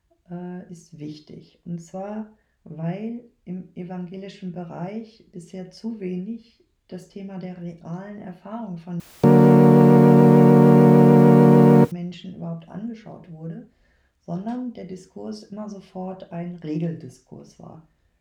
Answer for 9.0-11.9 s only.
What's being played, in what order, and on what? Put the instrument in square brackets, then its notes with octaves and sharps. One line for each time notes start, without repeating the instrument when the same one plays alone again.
[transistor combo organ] D3 F#3 A#3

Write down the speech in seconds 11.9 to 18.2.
Menschen überhaupt angeschaut wurde, sondern der Diskurs immer sofort ein Regeldiskurs war.